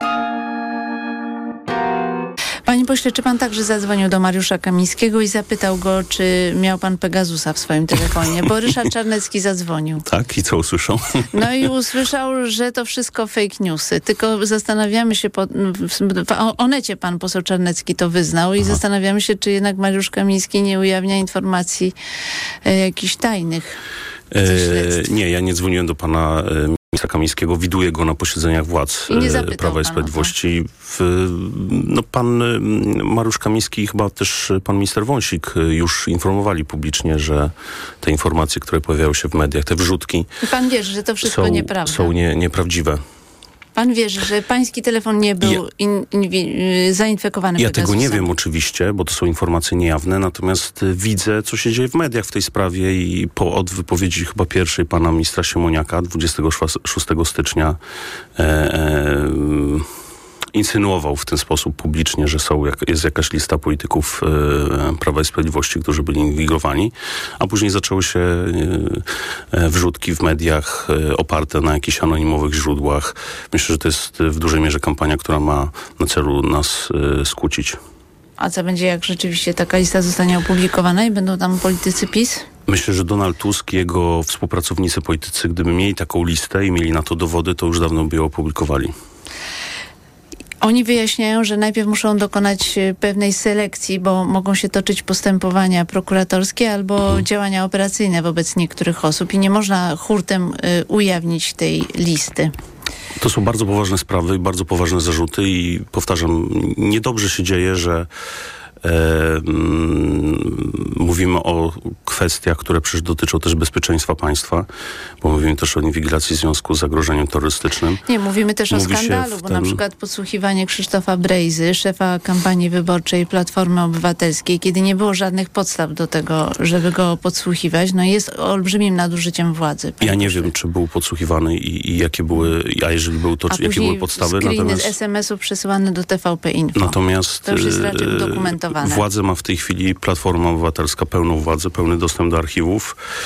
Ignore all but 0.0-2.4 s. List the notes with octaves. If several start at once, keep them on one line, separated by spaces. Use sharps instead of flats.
A#3 D4 F5 G#5 D#6
F3 B3 F#4 G4 A#4 F5